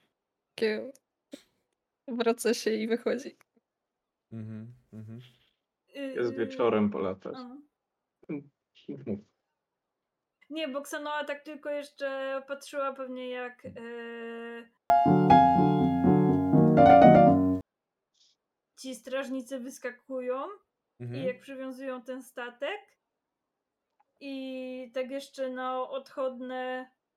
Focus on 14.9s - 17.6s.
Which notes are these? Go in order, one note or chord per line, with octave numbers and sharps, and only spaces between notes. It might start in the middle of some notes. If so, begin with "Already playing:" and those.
Already playing: F5 G#5
D3 F#3
F2 F5 G#5
D3 F#3
F2
D3 F#3
F#2
D#3 F#3 A#3
F#2 D5 F5
F#5
D5 F5
D#3 F#3 A#3 D#5 F#5
D5 F5
F#2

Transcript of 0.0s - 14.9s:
takie wraca się i wychodzi. Mhm, mhm. Jest Yy, wieczorem polatać. a. Mów. Nie, bo Xanoa tak tylko jeszcze patrzyła pewnie jak e,